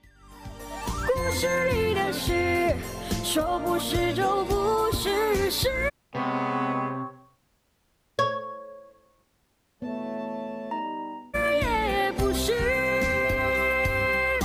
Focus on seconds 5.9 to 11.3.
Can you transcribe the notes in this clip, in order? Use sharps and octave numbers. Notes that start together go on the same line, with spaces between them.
C3 G#3 B3 C4 C#5
C#5
E3 A3 B3 C#5 A5
G3 D#4 A#5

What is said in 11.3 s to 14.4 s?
也不是。